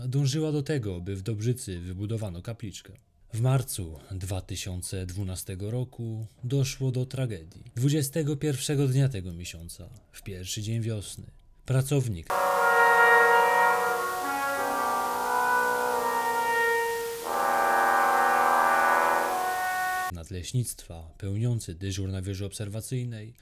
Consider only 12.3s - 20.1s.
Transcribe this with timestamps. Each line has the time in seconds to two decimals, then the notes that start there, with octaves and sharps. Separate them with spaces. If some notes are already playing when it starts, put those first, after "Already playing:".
Already playing: G2 F#3 A#3
12.56 A#4
13.89 F#4
14.23 C#4
14.56 B1 B2 A#3 G4
15.24 B4
15.90 A#4
17.24 E2 B2 F#3 A#3 G4
19.25 F#4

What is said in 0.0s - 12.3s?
dążyła do tego, by w Dobrzycy wybudowano kapliczkę. W marcu 2012 roku doszło do tragedii. 21 dnia tego miesiąca, w pierwszy dzień wiosny, Pracownik